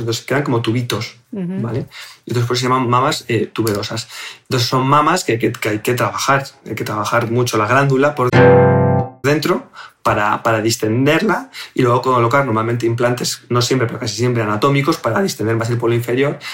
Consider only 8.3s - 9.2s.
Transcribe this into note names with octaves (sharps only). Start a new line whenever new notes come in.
G2 C3 F3